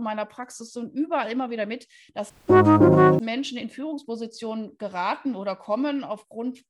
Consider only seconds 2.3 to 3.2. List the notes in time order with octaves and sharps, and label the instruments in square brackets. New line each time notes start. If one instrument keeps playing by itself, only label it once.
[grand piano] G#2 [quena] F#4
[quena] D#4
[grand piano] D#3 F#3 C4 D#4 [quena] F4
[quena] F4
F#4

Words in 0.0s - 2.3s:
in meiner Praxis und überall immer wieder mit, dass